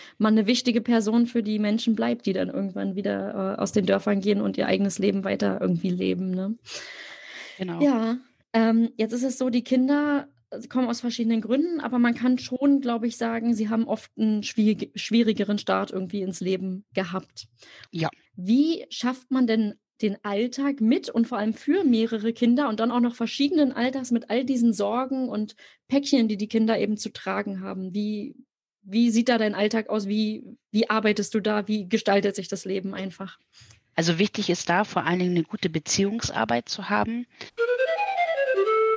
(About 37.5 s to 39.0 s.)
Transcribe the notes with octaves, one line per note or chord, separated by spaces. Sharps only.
A#4
B4
C5
E5
G#5
G5
F5
E5
C#5
C5
G4
A4